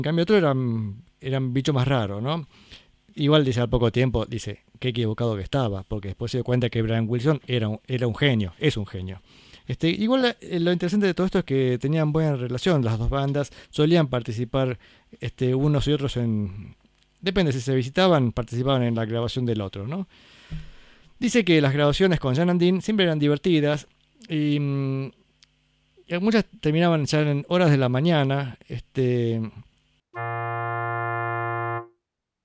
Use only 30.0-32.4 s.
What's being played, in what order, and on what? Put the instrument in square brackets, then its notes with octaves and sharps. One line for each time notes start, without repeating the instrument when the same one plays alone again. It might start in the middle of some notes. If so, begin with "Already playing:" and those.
[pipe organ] A#2 F4